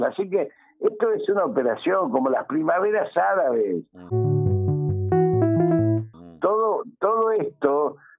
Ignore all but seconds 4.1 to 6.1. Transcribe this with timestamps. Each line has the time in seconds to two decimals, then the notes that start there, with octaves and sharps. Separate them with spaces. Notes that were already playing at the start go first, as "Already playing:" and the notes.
Already playing: A2 F#4
4.24 D3
4.46 G2
4.68 D3
4.89 G2
5.12 E3 F#4
5.33 A2
5.42 E4
5.56 E3 F4
5.71 E4
5.78 A2